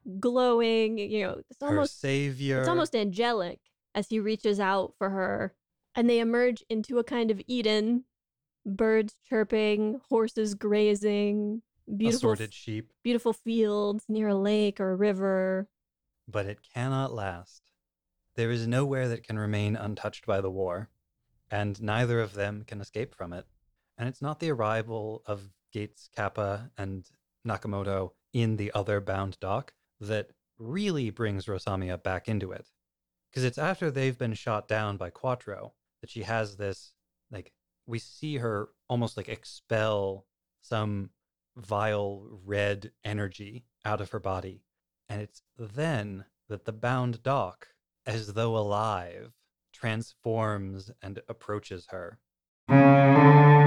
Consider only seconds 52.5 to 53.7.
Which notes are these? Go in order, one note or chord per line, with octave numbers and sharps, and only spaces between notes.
C#3
D3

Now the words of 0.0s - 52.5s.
glowing, you know, it's Her almost savior. it's almost angelic as he reaches out for her. And they emerge into a kind of Eden. Birds chirping, horses grazing, beautiful, assorted sheep, beautiful fields near a lake or a river. but it cannot last. There is nowhere that can remain untouched by the war, and neither of them can escape from it. And it's not the arrival of Gates Capa and Nakamoto in the other bound doc that really brings Rosamia back into it. Because it's after they've been shot down by Quattro that she has this, like, we see her almost like expel some vile red energy out of her body. And it's then that the bound doc, as though alive, transforms and approaches her.